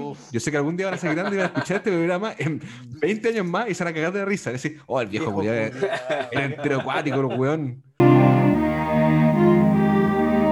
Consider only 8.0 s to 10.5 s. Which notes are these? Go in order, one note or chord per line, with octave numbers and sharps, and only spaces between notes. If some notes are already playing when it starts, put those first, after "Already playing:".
Already playing: C3 D#3 G3 D4 F4
D#2 D#3 A#3 D#4
F2 D#3 G#3 F4
G4
D#2 D#3 G#3 D#4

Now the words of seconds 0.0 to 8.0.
Uf. Yo sé que algún día van a seguir dando y van a escuchar este programa en 20 años más y se van a cagar de risa. Decir, oh, el viejo, Viejo era, entero acuático, el weón.